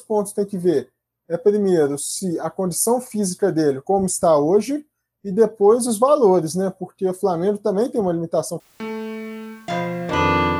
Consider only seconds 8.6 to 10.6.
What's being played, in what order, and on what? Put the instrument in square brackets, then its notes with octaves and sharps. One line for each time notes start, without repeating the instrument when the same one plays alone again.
[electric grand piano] A3
[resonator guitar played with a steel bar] B2 F5 [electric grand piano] F3 C5
[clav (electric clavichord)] F2 D#3 [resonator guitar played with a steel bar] B2 B4 [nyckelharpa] D4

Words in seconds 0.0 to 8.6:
pontos tem que ver é primeiro se a condição física dele como está hoje e depois os valores, né? Porque o Flamengo também tem uma limitação